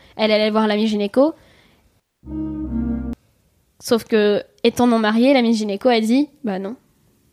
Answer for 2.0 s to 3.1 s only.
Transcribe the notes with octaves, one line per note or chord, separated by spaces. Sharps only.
C#2 D#4
C2 A#3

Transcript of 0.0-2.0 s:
Elle allait voir l'ami gynéco.